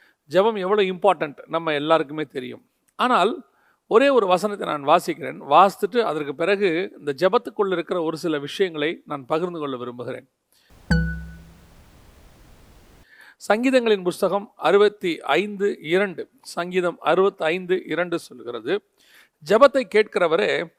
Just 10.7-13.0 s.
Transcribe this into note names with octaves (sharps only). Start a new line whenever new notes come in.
C2 E3 F#6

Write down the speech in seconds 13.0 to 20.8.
சங்கீதங்களின் புஸ்தகம் அறுபத்தி ஐந்து இரண்டு. சங்கீதம் அறுபத்தி ஐந்து இரண்டு சொல்கிறது ஜெபத்தை கேட்கிறவரே